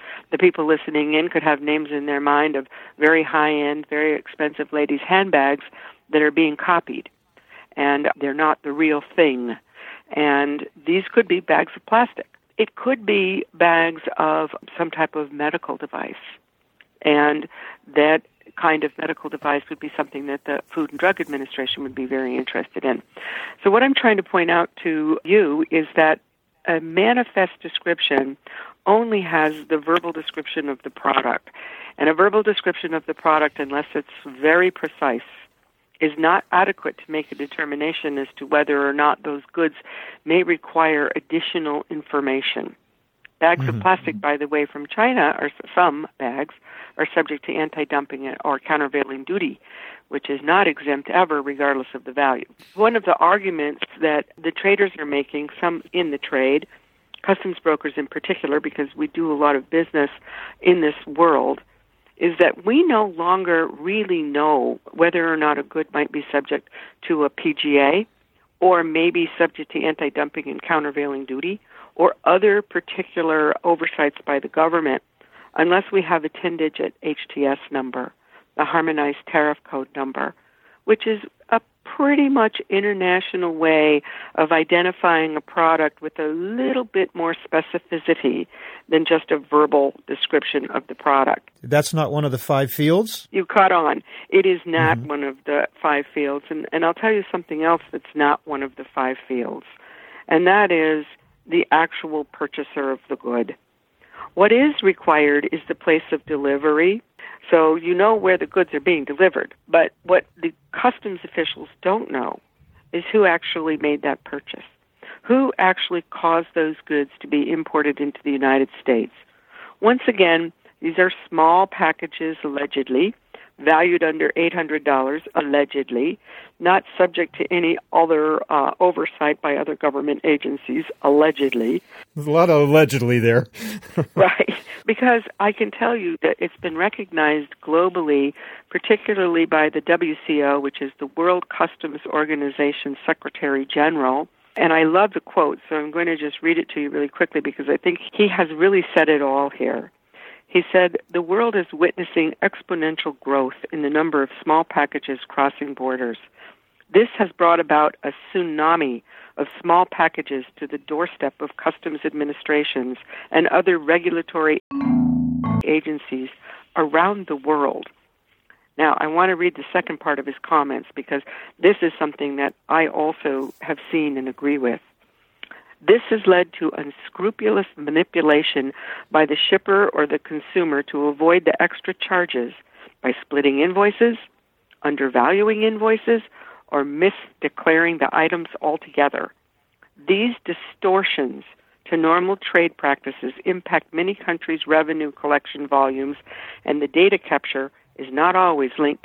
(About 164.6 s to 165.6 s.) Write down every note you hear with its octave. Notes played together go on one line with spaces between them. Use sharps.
C#4
E2 C#3 E3 A3 B3
A2 E3 A3